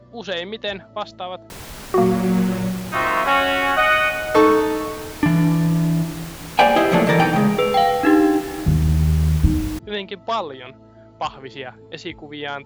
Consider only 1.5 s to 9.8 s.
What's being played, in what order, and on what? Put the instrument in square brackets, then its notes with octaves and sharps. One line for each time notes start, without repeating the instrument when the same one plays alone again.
[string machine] A#2 F#3 [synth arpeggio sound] A#3 F#4
[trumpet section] A#3 C4 D#4 F4 F#4 E5
C#4 F#4
D#5 F#5
[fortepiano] D#4 A4 C#6
[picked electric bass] E3 D4
[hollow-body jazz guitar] A#3 G4 C5 D5 G5 G#5
E4 G4 C5 D#5
C3 F3 F#3 A3 A#3 D4
C2 D3 E3 A#4 D5
B2 E3 D#4 G5
C#3 G#3
[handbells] G#4 B4
F5 G5
D4 D#4 G4
[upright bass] D#2
D#4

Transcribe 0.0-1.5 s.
useimmiten vastaavat